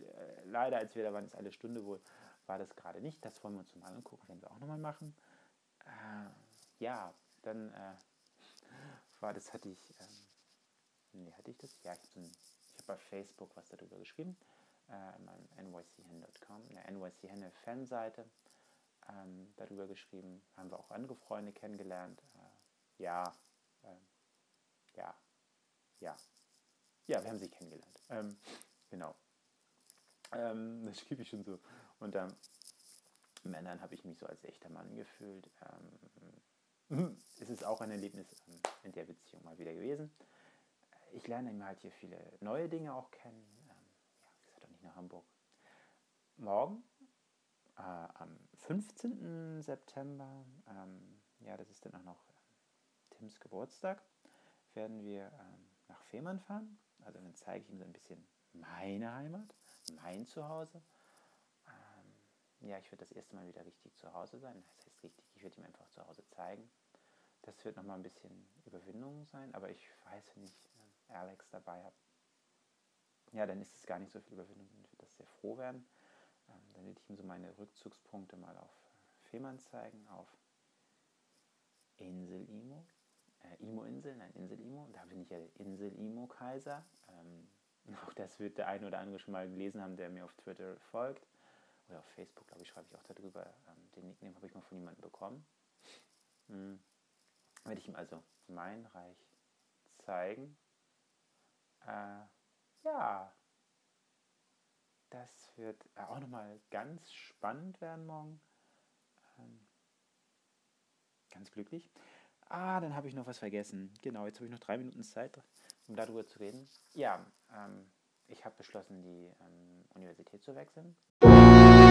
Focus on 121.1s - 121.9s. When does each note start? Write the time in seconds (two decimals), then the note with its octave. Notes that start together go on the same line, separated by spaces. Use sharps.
121.23 A#1 A#2 F3 A#3 F#4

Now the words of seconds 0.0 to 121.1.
Äh, leider, als wir da waren, ist eine Stunde wohl, war das gerade nicht. Das wollen wir uns mal angucken, werden wir auch nochmal machen. Äh, ja, dann äh, war das, hatte ich ähm, nee, hatte ich das? Ja, ich habe hab bei Facebook was darüber geschrieben, äh, in meinem nychenne.com, eine NYC-Henne Fanseite ähm, darüber geschrieben. Haben wir auch andere Freunde kennengelernt. Äh, ja, äh, ja, ja. Ja, wir haben sie kennengelernt. Ähm, genau. Ähm, das schrieb ich schon so. Und dann Männern habe ich mich so als echter Mann gefühlt. Ähm, es ist auch ein Erlebnis ähm, in der Beziehung mal wieder gewesen. Ich lerne immer halt hier viele neue Dinge auch kennen. Ähm, ja, gesagt, auch nicht nach Hamburg. Morgen, äh, am 15. September, ähm, ja, das ist dann auch noch ähm, Tims Geburtstag, werden wir ähm, nach Fehmarn fahren. Also dann zeige ich ihm so ein bisschen meine Heimat, mein Zuhause ja, ich werde das erste Mal wieder richtig zu Hause sein. Das heißt richtig, ich werde ihm einfach zu Hause zeigen. Das wird nochmal ein bisschen Überwindung sein, aber ich weiß, wenn ich äh, Alex dabei habe, ja, dann ist es gar nicht so viel Überwindung, dann wird das sehr froh werden. Ähm, dann werde ich ihm so meine Rückzugspunkte mal auf äh, Fehmarn zeigen, auf Insel Imo, äh, Imo-Insel, nein, Insel Imo, da bin ich ja Insel Imo-Kaiser. Ähm, auch das wird der eine oder andere schon mal gelesen haben, der mir auf Twitter folgt oder auf Facebook, glaube ich, schreibe ich auch darüber. Ähm, den Nickname habe ich mal von jemandem bekommen. Hm. Werde ich ihm also mein Reich zeigen. Äh, ja, das wird auch nochmal ganz spannend werden morgen. Ähm, ganz glücklich. Ah, dann habe ich noch was vergessen. Genau, jetzt habe ich noch drei Minuten Zeit, um darüber zu reden. Ja, ähm, ich habe beschlossen, die ähm, Universität zu wechseln.